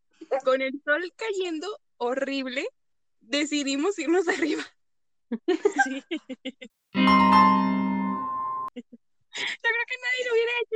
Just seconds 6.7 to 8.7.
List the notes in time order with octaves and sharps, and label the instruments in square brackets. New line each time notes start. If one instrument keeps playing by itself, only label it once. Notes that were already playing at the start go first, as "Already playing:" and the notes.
[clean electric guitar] G3 C4 D#4
[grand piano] C6
A#5
A5 C6